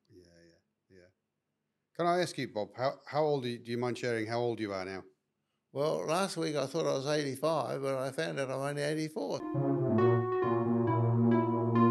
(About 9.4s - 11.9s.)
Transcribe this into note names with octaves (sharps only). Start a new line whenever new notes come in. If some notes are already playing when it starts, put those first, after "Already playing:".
Already playing: D#4 F4
C#3
C3
A2
A#2 F#4
F#4
A#2 F4
A#2
A#2 E4
E4
F4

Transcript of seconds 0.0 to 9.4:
Yeah, yeah, yeah. Can I ask you, Bob, how, how old are you, do you mind sharing how old you are now? Well, last week I thought I was 85, but I found out I'm only 84,